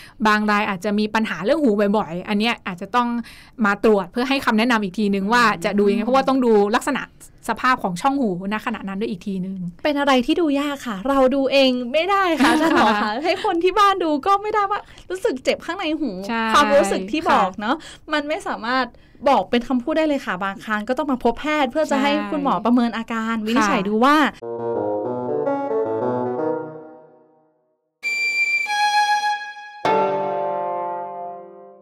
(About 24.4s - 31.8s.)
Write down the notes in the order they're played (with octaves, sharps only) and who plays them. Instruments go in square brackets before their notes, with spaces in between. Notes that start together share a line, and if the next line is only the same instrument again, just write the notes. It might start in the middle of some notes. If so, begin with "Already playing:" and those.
[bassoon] A#2
A#2
G#2
B2
D3
C#4
A3
A2
B2
B3
D#3
[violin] D7
G#5
[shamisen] D3 D#4 A4 [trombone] F3 [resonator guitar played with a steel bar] G3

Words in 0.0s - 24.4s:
บางรายอาจจะมีปัญหาเรื่องหูบ่อยๆ อันเนี้ยอาจจะต้องมาตรวจเพื่อให้คำแนะนำอีกทีนึงว่าจะดูยังไงเพราะว่าต้องดูลักษณะสภาพของช่องหูณขณะนั้นด้วยอีกทีนึง เป็นอะไรที่ดูยากค่ะ เราดูเองไม่ได้ค่ะอาจารย์หมอคะให้คนที่บ้านดูก็ไม่ได้ว่ารู้สึกเจ็บข้างในหูใช่ความรู้สึกที่ค่ะบอกเนาะมันไม่สามารถบอกเป็นคำพูดได้เลยค่ะ บางครั้งก็ต้องมาพบแพทย์ เพื่อจะใช่ให้คุณหมอประเมินอาการวินิจฉัยค่ะดูว่า